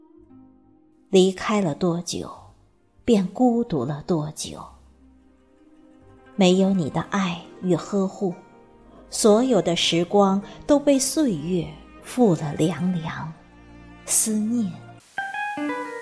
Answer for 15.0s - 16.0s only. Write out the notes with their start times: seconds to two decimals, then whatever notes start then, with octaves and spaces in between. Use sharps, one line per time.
15.18 G5
15.34 G#5
15.57 D4
15.69 B4
15.85 A#4